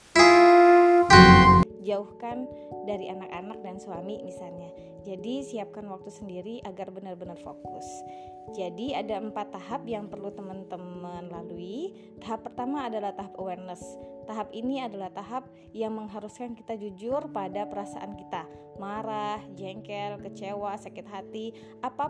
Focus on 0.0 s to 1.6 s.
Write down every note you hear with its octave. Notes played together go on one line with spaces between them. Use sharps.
E4 F4 G#4
F#1 F2 F#4 G4 C6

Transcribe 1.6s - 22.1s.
Jauhkan dari anak-anak dan suami misalnya. Jadi siapkan waktu sendiri agar benar-benar fokus. Jadi ada empat tahap yang perlu teman-teman lalui. Tahap pertama adalah tahap awareness. Tahap ini adalah tahap yang mengharuskan kita jujur pada perasaan kita, marah, jengkel, kecewa, sakit hati, apa